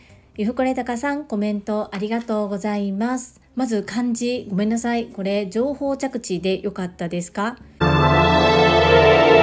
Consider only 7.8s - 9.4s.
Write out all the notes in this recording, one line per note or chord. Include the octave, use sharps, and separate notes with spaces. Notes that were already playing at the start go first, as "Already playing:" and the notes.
Already playing: E2 D3 F3 A5
E5
A4
A#4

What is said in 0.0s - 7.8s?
ゆふこれたかさん、コメントありがとうございます。まず漢字、ごめんなさい。これ、情報着地でよかったですか？